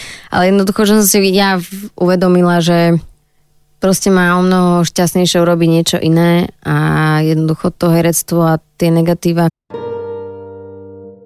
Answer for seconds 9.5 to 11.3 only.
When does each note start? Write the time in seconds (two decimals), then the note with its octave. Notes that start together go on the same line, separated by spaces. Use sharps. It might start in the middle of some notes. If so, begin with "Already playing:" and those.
9.70 G2 A#4